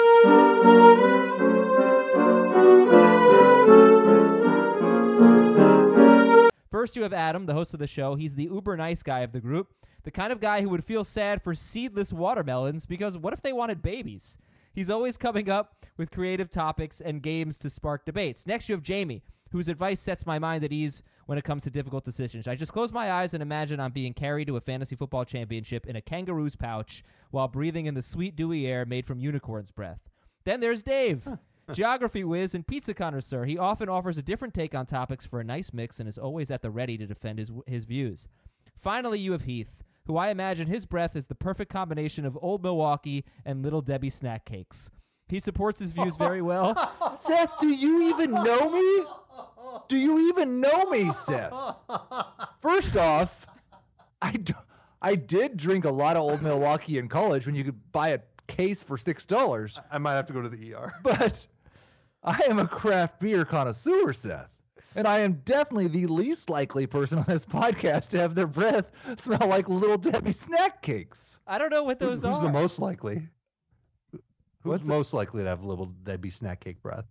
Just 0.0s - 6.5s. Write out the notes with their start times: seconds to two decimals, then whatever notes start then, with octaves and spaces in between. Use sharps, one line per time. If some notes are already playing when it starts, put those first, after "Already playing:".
Already playing: A#4
0.24 G3 B3 D4
0.61 F#3 A#3 D4 A#4
0.99 G3 C4 B4
1.37 F#3 A3 C#4 C5
1.75 G3 C4
2.13 F#3 A#3 D4
2.51 G3 B3 D4 F#4
2.90 F3 A3 D4 B4
3.27 D3 G3 C4
3.66 F#3 A3 C#4 A4
4.04 F3 G#3 C#4 A4
4.42 E3 G3 B3 D4 A#4
4.80 F3 A#3 C#4 G#4
5.18 D3 F3 A#3
5.56 D#3 G3 C4
5.94 G3 A#3 C#4 A#4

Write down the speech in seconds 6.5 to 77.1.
First, you have Adam, the host of the show. He's the uber nice guy of the group, the kind of guy who would feel sad for seedless watermelons because what if they wanted babies? He's always coming up with creative topics and games to spark debates. Next, you have Jamie, whose advice sets my mind at ease when it comes to difficult decisions. I just close my eyes and imagine I'm being carried to a fantasy football championship in a kangaroo's pouch while breathing in the sweet, dewy air made from unicorn's breath. Then there's Dave. Geography whiz and pizza connoisseur. He often offers a different take on topics for a nice mix and is always at the ready to defend his, his views. Finally, you have Heath, who I imagine his breath is the perfect combination of Old Milwaukee and Little Debbie snack cakes. He supports his views very well. Seth, do you even know me? Do you even know me, Seth? First off, I, d- I did drink a lot of Old Milwaukee in college when you could buy a case for six dollars, I might have to go to the ER. but I am a craft beer connoisseur, Seth. And I am definitely the least likely person on this podcast to have their breath smell like Little Debbie snack cakes. I don't know what those Who's are. Who's the most likely? Who's What's it- most likely to have a little that be snack cake breath?